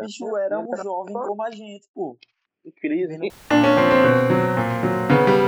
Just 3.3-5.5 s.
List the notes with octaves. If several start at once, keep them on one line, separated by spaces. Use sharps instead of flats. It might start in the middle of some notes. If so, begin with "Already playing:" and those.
A#2 D4
C#4
F3 C4
C4
B2
F#3
A#2
F#3
C#3 B3
G3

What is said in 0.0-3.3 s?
bicho era um jovem como a gente, pô. Crise. Vivendo